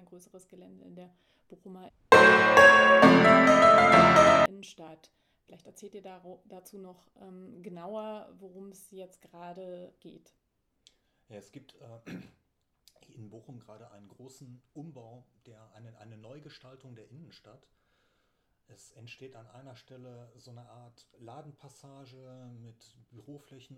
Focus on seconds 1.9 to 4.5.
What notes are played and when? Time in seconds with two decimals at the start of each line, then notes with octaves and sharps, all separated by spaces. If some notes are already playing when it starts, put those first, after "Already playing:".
2.12 B1 A2 F#3 A3 C5
2.57 C#5
3.02 C#2 C3 F3 A3 D5
3.24 E5
3.47 D#5
3.62 E5
3.78 F5
3.92 F1 E2 C#3 F3 E5
4.16 D#5
4.27 E5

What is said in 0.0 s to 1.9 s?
größeres Gelände in der Bochumer